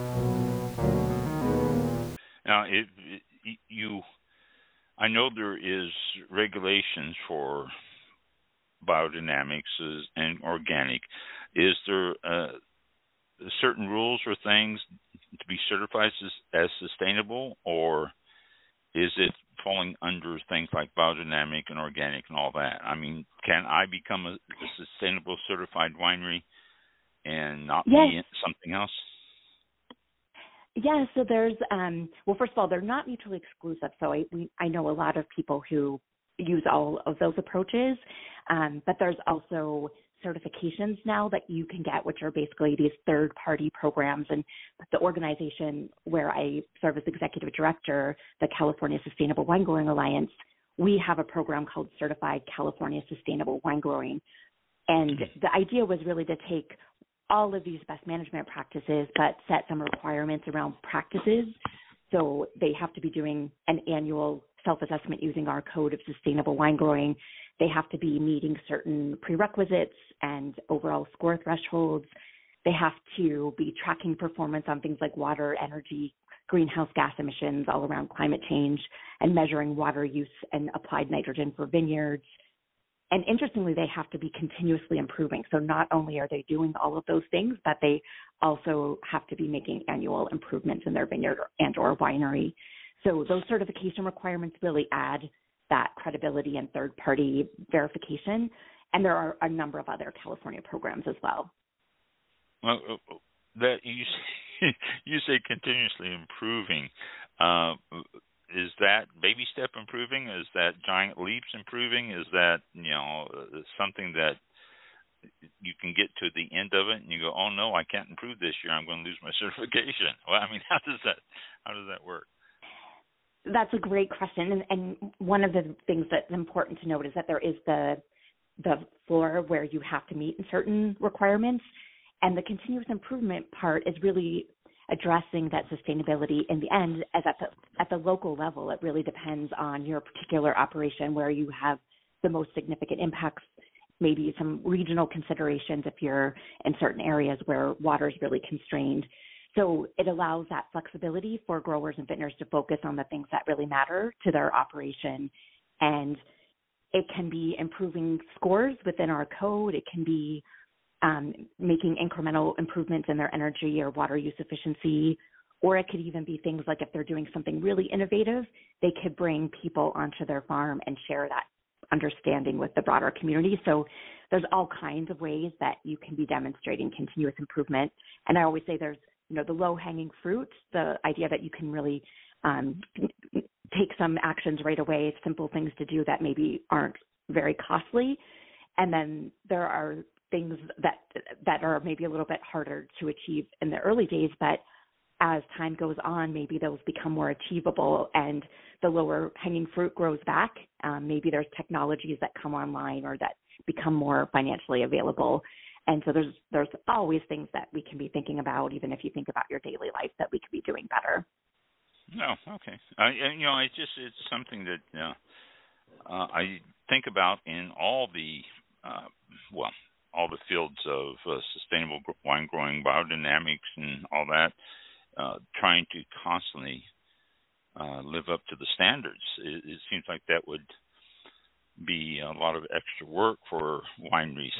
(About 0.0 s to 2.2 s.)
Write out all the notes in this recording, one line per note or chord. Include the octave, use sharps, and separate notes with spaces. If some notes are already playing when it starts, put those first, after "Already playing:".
Already playing: B2
B1 A#2 F#3 B3
D2 A#2 D3 F#3 A#3
B2
B2
D#3
D#2 B2 D#3 G#3 B3
A#2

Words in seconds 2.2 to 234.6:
Now, it, it, you, I know there is regulations for biodynamics and organic. Is there uh, certain rules or things to be certified as, as sustainable, or is it falling under things like biodynamic and organic and all that? I mean, can I become a, a sustainable certified winery and not yes. be something else? Yeah, so there's um well first of all they're not mutually exclusive. So I we I know a lot of people who use all of those approaches. Um, but there's also certifications now that you can get, which are basically these third-party programs. And the organization where I serve as executive director, the California Sustainable Wine Growing Alliance, we have a program called Certified California Sustainable Wine Growing. And the idea was really to take all of these best management practices, but set some requirements around practices. So they have to be doing an annual self-assessment using our code of sustainable wine growing. They have to be meeting certain prerequisites and overall score thresholds. They have to be tracking performance on things like water, energy, greenhouse gas emissions all around climate change and measuring water use and applied nitrogen for vineyards. And interestingly, they have to be continuously improving. So not only are they doing all of those things, but they also have to be making annual improvements in their vineyard and or winery. So those certification requirements really add that credibility and third-party verification. And there are a number of other California programs as well. Well, uh, that you say, you say continuously improving. Uh, is that baby step improving? Is that giant leaps improving? Is that you know uh, something that you can get to the end of it and you go, oh no, I can't improve this year. I'm going to lose my certification. Well, I mean, how does that how does that work? That's a great question, and, and one of the things that's important to note is that there is the the floor where you have to meet certain requirements, and the continuous improvement part is really addressing that sustainability in the end as at the at the local level it really depends on your particular operation where you have the most significant impacts maybe some regional considerations if you're in certain areas where water is really constrained so it allows that flexibility for growers and vintners to focus on the things that really matter to their operation. And it can be improving scores within our code. It can be um, making incremental improvements in their energy or water use efficiency. Or it could even be things like if they're doing something really innovative, they could bring people onto their farm and share that understanding with the broader community. So there's all kinds of ways that you can be demonstrating continuous improvement. And I always say there's you know, the low-hanging fruit, the idea that you can really um, take some actions right away, simple things to do that maybe aren't very costly. And then there are things that that are maybe a little bit harder to achieve in the early days, but as time goes on, maybe those become more achievable and the lower hanging fruit grows back. Um, maybe there's technologies that come online or that become more financially available. And so there's there's always things that we can be thinking about, even if you think about your daily life, that we could be doing better. No, oh, okay. I, you know, it's just it's something that uh, uh, I think about in all the uh, well, all the fields of uh, sustainable wine growing, biodynamics, and all that. Uh, trying to constantly uh, live up to the standards. It, it seems like that would be a lot of extra work for wineries.